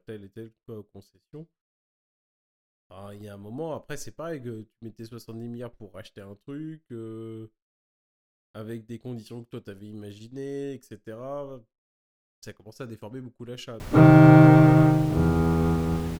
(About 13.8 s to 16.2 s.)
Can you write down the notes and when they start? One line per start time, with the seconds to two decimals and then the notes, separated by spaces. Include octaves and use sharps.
13.93 C3 D#3
15.12 E2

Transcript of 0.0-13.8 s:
telle et telle concession. Il y a un moment, après, c'est pareil que tu mettais 70 milliards pour acheter un truc, euh, avec des conditions que toi t'avais imaginées, etc. Ça a commencé à déformer beaucoup l'achat.